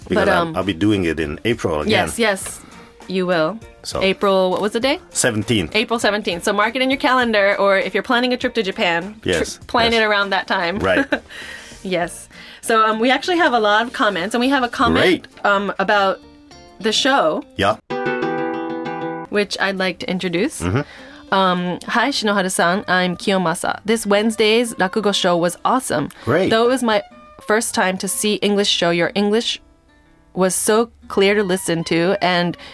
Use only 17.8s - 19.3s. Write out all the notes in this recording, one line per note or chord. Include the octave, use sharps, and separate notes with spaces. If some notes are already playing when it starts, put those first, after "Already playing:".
B3 G4 B4
B3 F#4 A4
E3 G4 B4
E3
B3
B3
E3 G4 B4
E3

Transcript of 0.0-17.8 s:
Because But, I'll- um, I'll, be doing it in April again. Yes, yes, you will. So- April, what was the day? 17th. April 17th. So mark it in your calendar, or if you're planning a trip to Japan, Yes, plan yes. it around that time. Right. yes. So um, we actually have a lot of comments, and we have a comment um, about the show, Yeah.